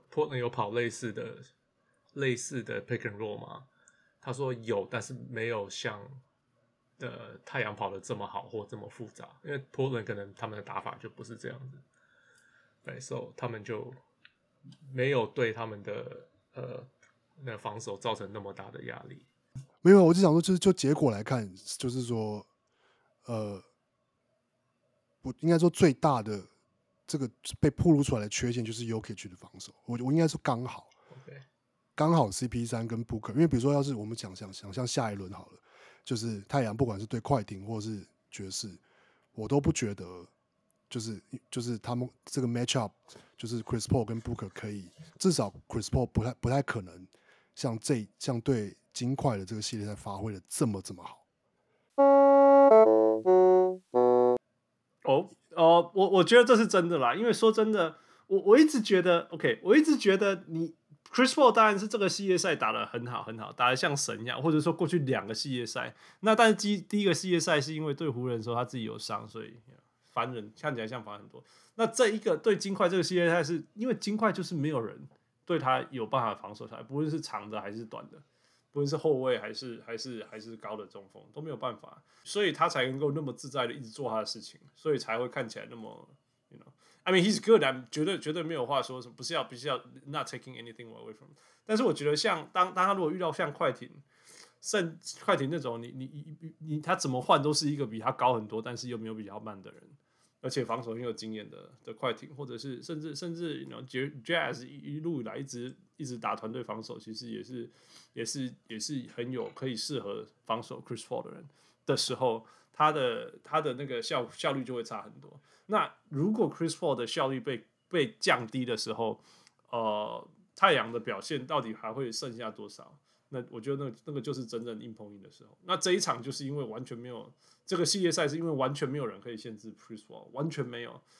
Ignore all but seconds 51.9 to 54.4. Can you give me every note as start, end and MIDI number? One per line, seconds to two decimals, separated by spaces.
51.98 52.67 61
52.71 52.85 57
52.86 53.16 45
53.26 53.71 54
53.94 54.34 47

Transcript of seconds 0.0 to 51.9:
Portland 有跑类似的 类似的 pick and roll 吗？他说有，但是没有像 的太阳跑的这么好或这么复杂，因为 Portland 可能他们的打法就不是这样子，对，so 他们就 没有对他们的呃那防守造成那么大的压力。没有，我就想说，就是就结果来看，就是说，呃，不应该说最大的 这个被暴露出来的缺陷就是 Jokic 的防守。我我应该说刚好，Okay. 刚好 CP 三跟 Booker，因为比如说要是我们讲想想象下一轮好了，就是太阳不管是对快艇或是爵士，我都不觉得 就是就是他们这个 matchup 就是 Chris Paul 跟 Book 可以，至少 Chris Paul 不太不太可能 像这像对。金块的这个系列赛发挥的这么这么好，